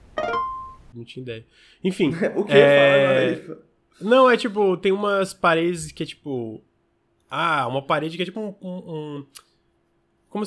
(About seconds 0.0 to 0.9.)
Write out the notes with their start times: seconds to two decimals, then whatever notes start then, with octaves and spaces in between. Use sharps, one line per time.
0.18 D#5
0.23 F5
0.28 A#4
0.33 C6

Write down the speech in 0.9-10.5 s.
não tinha ideia. Enfim, o que é... fala Não, é tipo, tem umas paredes que é tipo ah, uma parede que é tipo um, um, um como